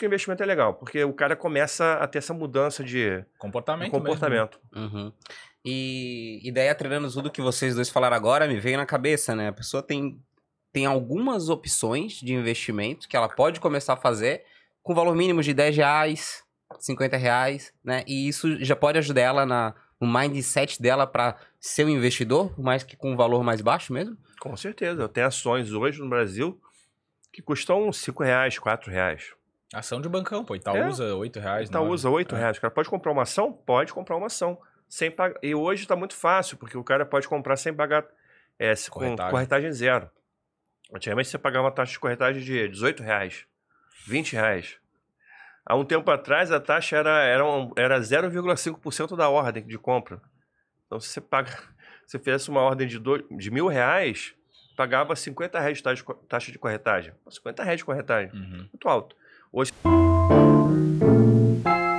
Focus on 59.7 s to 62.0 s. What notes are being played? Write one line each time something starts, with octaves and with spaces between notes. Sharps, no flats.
F2 E4 C6
D3 A3 D4 E4 F4 C5
D#3 F#3
A#2 C#3 F3 A3
F3 F4 G#5 E6 C7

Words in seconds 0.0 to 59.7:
o investimento é legal, porque o cara começa a ter essa mudança de, de Comportamento. comportamento. Uhum. E, e daí, atrelando tudo que vocês dois falaram agora, me veio na cabeça, né? A pessoa tem, tem algumas opções de investimento que ela pode começar a fazer com valor mínimo de 10 reais, 50 reais, né? E isso já pode ajudar ela na, no mindset dela para ser um investidor, por mais que com um valor mais baixo mesmo. Com certeza. Tem ações hoje no Brasil que custam 5 reais, 4 reais. Ação de bancão, pô. Itaú É. usa 8 reais. Itaú nove. usa 8 É. reais. O cara pode comprar uma ação? Pode comprar uma ação. Sem pagar. E hoje está muito fácil, porque o cara pode comprar sem pagar é, com Corretagem. corretagem zero. Antigamente você pagava uma taxa de corretagem de 18 reais, 20 reais. Há um tempo atrás a taxa era, era, um- era 0,5% da ordem de compra. Então se você paga, se fizesse uma ordem de, dois, de mil reais, pagava 50 reais de taxa de co- taxa de corretagem. 50 reais de corretagem Uhum. muito alto. Hoje